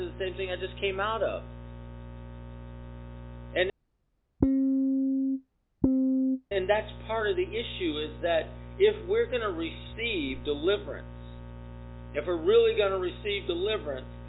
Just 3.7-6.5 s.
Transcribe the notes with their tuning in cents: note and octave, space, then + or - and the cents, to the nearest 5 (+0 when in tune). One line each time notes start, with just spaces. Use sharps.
C4 +40
C4 +5